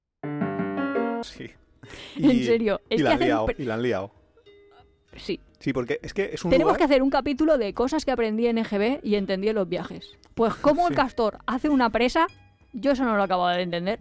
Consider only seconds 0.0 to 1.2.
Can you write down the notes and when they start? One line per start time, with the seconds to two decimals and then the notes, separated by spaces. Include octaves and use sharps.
0.23 D3
0.41 G2
0.59 G2
0.77 C#4
0.95 A#3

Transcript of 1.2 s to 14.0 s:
Sí. En serio, es y que la han liado, y la han liado. Sí. Sí, porque es que es un Tenemos lugar- que hacer un capítulo de cosas que aprendí en EGB y entendí en los viajes. Pues cómo el castor hace una presa, yo eso no lo acabo de entender.